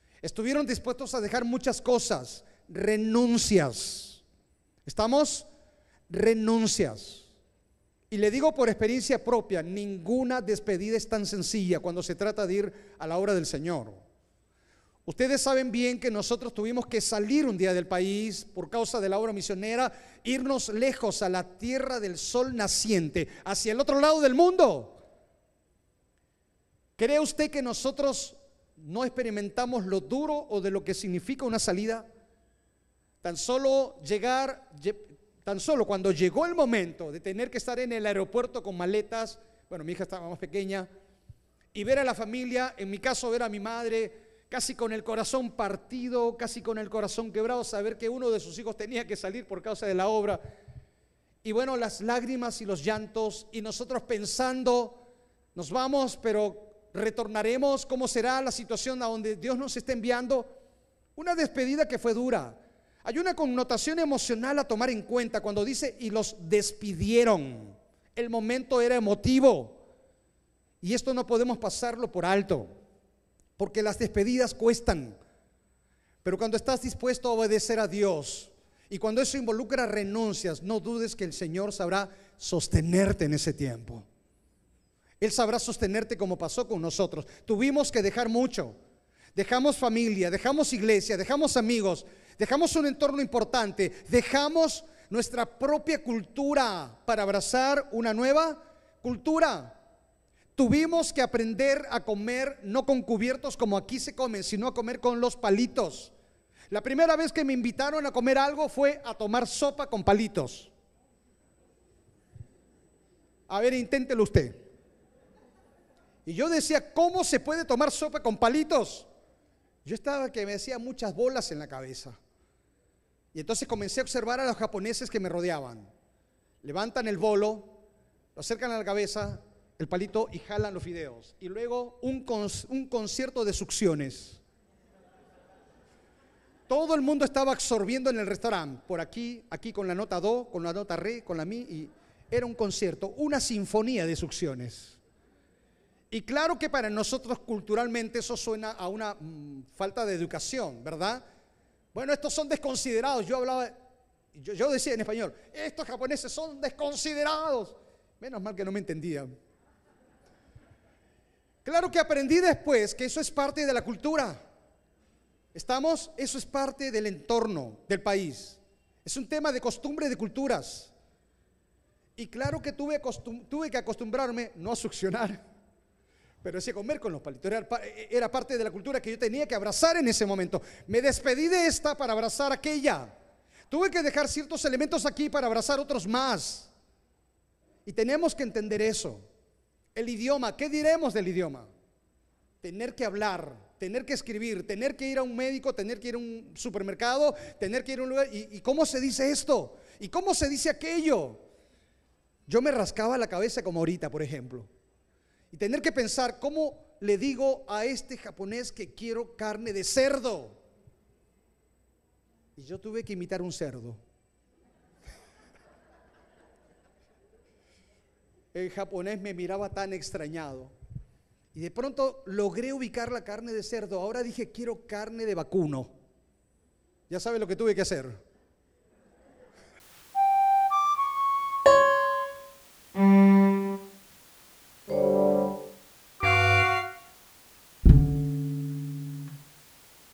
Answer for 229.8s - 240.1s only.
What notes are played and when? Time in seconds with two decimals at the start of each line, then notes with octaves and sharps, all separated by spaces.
230.15 G5
230.71 D6
230.97 C#6
231.66 C#5 C6
232.97 G3
234.90 D2 D3 G3 C5 C#5
236.23 G2 F#4 F5 D6
237.86 D3 C#4